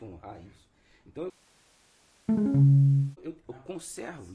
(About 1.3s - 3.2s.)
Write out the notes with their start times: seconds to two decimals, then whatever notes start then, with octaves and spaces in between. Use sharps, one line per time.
2.29 A3
2.37 G#3
2.46 C#4
2.54 C#3